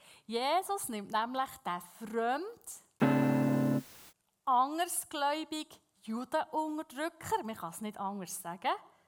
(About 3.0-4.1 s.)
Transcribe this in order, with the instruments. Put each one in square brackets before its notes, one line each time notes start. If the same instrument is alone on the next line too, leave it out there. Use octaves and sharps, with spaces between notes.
[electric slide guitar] A2 C#3 C4 D4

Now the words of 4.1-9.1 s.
andersgläubig Judenunterdrücker, man kann es nicht anders sagen,